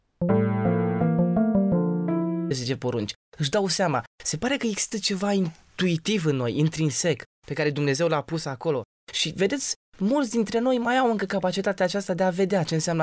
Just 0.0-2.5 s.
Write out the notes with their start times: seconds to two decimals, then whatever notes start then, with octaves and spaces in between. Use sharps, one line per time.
0.22 F3
0.29 A2 G3
0.65 F3 A#3
1.00 E3 A#3
1.19 F3
1.36 A3 A#3
1.55 G3
1.72 D3 F3
2.08 E4